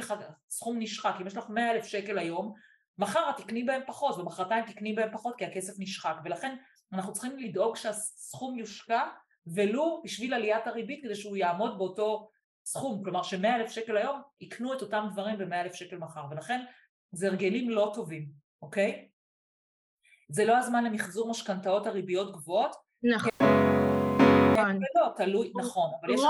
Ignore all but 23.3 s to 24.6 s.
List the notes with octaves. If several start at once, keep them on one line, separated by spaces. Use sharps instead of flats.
F#2 C#3 G#3 B3 C#5 E5
F#2 C#3 G#3 B3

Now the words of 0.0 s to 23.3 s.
איך הסכום נשחק, אם יש לך 100 אלף שקל היום, מחר את תקני בהם פחות ומחרתיים תקני בהם פחות כי הכסף נשחק. ולכן אנחנו צריכים לדאוג שהסכום יושקע ולו בשביל עליית הריבית כדי שהוא יעמוד באותו סכום, כלומר ש-100 אלף שקל היום יקנו את אותם דברים ב-100 אלף שקל מחר ולכן זה הרגלים לא טובים, אוקיי? זה לא הזמן למחזור משכנתאות הריביות גבוהות נכון.